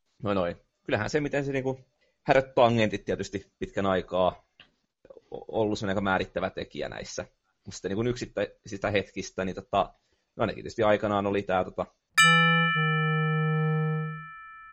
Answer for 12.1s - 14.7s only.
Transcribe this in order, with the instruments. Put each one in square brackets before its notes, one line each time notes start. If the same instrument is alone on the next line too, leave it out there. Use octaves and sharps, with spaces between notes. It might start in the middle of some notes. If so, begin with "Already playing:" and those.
[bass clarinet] E3 [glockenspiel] E6 A6 D7 F#7
[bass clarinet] D#3